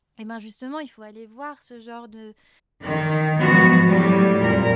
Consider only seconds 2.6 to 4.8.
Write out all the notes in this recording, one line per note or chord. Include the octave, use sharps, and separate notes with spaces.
D#3
G#2 F3 F#3 B3 F#4
A2 F#3 G3
F2 A#2 A#4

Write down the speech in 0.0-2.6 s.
Et bien justement, il faut aller voir ce genre de,